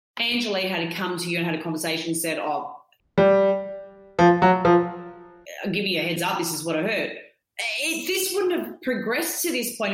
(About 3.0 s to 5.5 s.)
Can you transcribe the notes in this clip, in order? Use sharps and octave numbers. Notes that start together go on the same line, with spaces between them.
G3
F3
F#3
F3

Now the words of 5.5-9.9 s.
I'll give you a heads up, this is what I heard this wouldn't have progressed to this point.